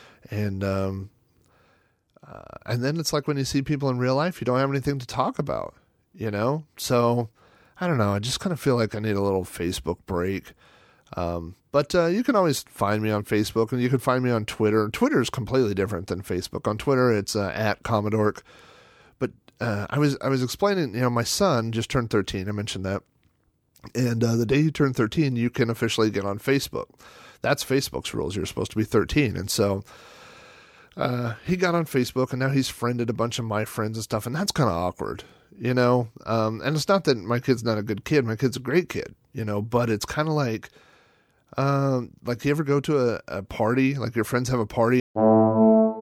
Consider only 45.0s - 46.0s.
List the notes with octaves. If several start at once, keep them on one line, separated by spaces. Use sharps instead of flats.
A2
A3